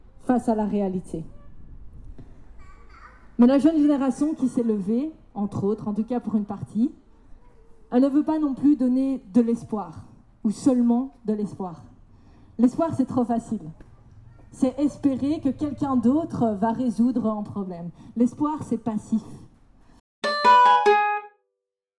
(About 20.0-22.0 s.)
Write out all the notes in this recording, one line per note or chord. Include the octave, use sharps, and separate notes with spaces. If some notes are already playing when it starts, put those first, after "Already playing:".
D5
B4
G#5
G#4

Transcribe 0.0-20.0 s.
face à la réalité. Mais la jeune génération qui s'est levée, entre autres, en tout cas pour une partie, elle ne veut pas non plus donner de l'espoir, ou seulement de l'espoir. L'espoir, c'est trop facile. C'est espérer que quelqu'un d'autre va résoudre un problème. L'espoir, c'est passif.